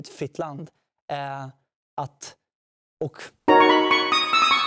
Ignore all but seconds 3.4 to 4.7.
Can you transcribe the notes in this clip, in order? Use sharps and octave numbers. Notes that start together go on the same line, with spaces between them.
D#4 F#4 A#4 C#5 A#5
C#6
B5
C#6
D#6
E6
D#6
C#6